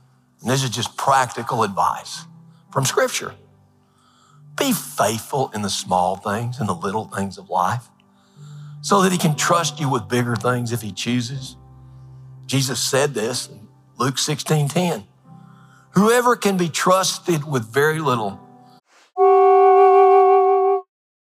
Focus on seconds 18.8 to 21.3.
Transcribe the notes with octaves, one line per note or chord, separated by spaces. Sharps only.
G4 F#5 C#6